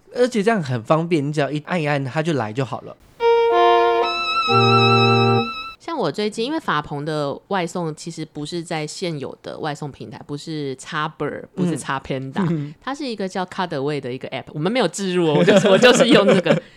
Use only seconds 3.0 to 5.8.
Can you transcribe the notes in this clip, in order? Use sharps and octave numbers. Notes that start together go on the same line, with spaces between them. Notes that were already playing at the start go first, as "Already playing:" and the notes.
A#4
F4 A#4
E6
A#2 A#3 G4